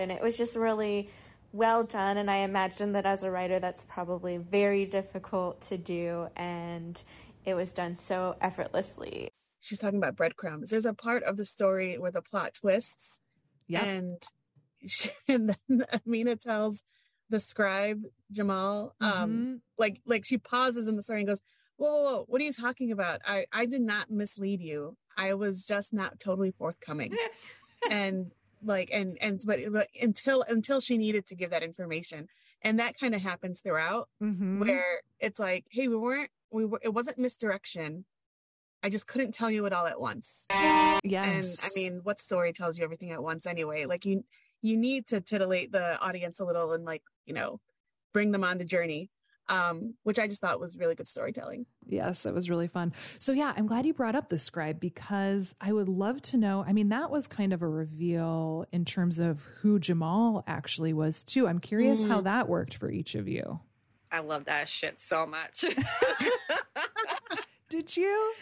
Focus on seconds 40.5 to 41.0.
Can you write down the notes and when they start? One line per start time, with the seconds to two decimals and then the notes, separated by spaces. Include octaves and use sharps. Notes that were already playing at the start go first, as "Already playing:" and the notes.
Already playing: G3
40.62 D#4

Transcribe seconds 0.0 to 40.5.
And it was just really well done. And I imagine that as a writer, that's probably very difficult to do. And it was done so effortlessly. She's talking about breadcrumbs. There's a part of the story where the plot twists. Yeah. And, she, and then Amina tells the scribe, Jamal, um, mm-hmm. like, like she pauses in the story and goes, whoa, whoa, whoa, what are you talking about? I, I did not mislead you. I was just not totally forthcoming. and like and and but, but until until she needed to give that information. And that kind of happens throughout mm-hmm. where it's like hey we weren't we were it wasn't misdirection. I just couldn't tell you it all at once.